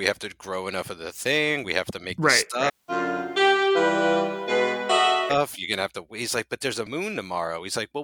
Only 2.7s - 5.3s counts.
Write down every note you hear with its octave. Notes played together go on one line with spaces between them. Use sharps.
F#2 D3 F4
G4
E3 G3 F4 B4
B2 G#3 B4
F#4 A4 D#5 E5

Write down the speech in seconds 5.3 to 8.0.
stuff. You're gonna have to." wait." He's like, "But there's a moon tomorrow." He's like, "Well,